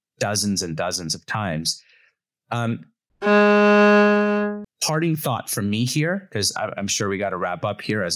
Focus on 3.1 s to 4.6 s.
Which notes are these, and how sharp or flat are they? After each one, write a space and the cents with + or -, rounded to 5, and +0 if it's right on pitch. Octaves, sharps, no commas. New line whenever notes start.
G#3 -5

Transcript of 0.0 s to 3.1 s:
dozens and dozens of times. Um,